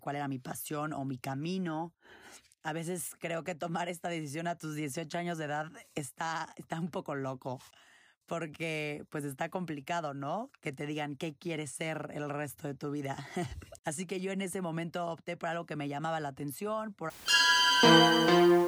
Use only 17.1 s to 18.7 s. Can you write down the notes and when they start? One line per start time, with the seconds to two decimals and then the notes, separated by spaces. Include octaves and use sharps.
17.28 B5 F6 G6 G#6
17.83 E3 A#3
18.28 F3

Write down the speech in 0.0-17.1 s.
cuál era mi pasión o mi camino. A veces creo que tomar esta decisión a tus 18 años de edad está, está un poco loco porque pues está complicado, ¿no? Que te digan qué quieres ser el resto de tu vida. Así que yo en ese momento opté por algo que me llamaba la atención, por